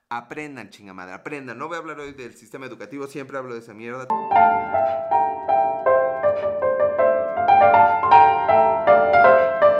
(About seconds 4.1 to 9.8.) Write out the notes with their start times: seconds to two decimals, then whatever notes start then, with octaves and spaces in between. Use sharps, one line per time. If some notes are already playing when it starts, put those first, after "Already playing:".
Already playing: A5 C6
4.31 G5
4.36 F5 A5
4.73 E5 G5
5.11 G5 A#5
5.48 E5 G5
5.86 C5 E5
6.23 D5
6.43 D5
6.62 C5
6.80 D5
6.98 C5 E5
7.37 F5
7.48 G5
7.61 D5 F5
7.74 F5 A5
8.03 C6
8.11 G5 A#5
8.49 E5 G5
8.87 D5 F5
9.13 F5
9.24 C5 E5
9.62 D5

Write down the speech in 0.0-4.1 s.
Aprendan, chingamadre, aprendan. No voy a hablar hoy del sistema educativo, siempre hablo de esa mierda.